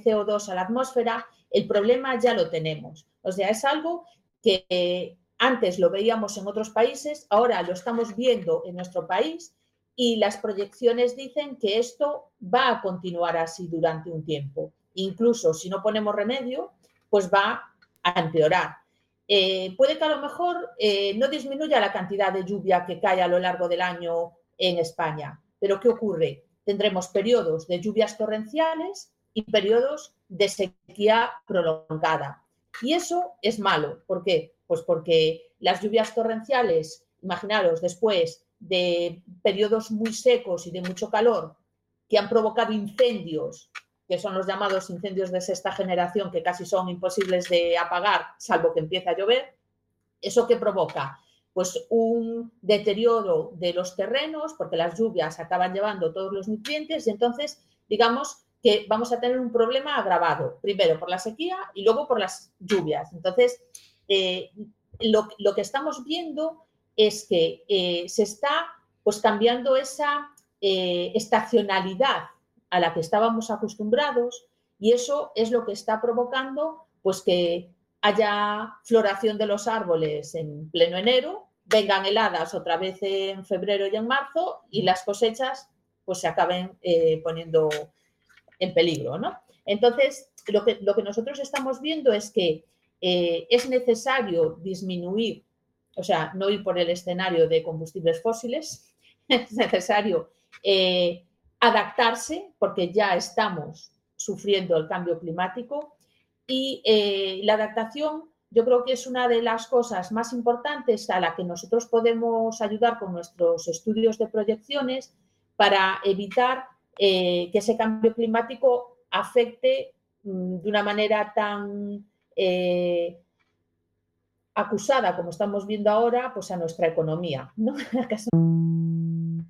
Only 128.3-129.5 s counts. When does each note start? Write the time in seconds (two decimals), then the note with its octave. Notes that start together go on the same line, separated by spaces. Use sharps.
128.33 E3